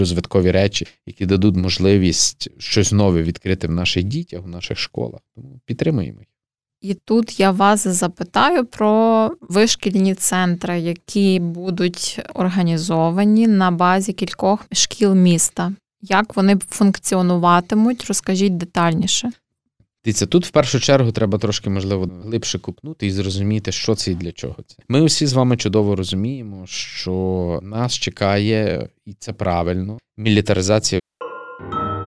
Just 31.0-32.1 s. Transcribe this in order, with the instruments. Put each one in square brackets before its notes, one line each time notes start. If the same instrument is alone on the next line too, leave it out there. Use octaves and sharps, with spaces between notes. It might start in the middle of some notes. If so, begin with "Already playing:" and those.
[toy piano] B4 C6
[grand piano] D#1
[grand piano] G2 D#3 G7 [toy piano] E6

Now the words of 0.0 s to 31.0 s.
розвиткові речі, які дадуть можливість щось нове відкрити в наших дітях, в наших школах. Тому підтримуємо їх. І тут я вас запитаю про вишкільні центри, які будуть організовані на базі кількох шкіл міста. Як вони функціонуватимуть, розкажіть детальніше. Дивіться, тут в першу чергу треба трошки, можливо, глибше купнути і зрозуміти, що це і для чого це. Ми усі з вами чудово розуміємо, що нас чекає, і це правильно, мілітаризація